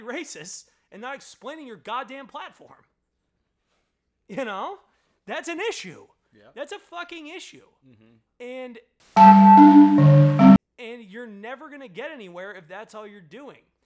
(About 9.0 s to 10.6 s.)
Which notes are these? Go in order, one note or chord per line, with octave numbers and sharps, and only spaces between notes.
G3 A5
D4
D3
G3 C4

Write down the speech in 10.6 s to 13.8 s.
and you're never going to get anywhere if that's all you're doing.